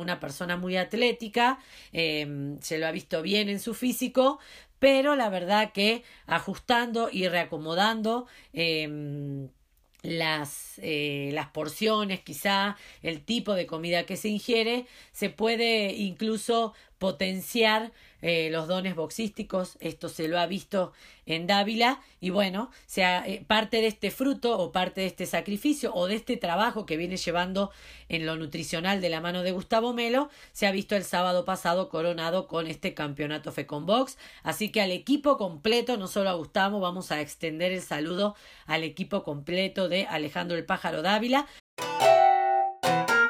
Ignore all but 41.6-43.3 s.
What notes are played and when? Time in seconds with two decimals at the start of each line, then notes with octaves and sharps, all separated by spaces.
41.78 E3 D4
42.00 F#4 E5 F#5 G5
42.83 E3 F#3 C5 F#5
43.08 A#3 A#4 A#5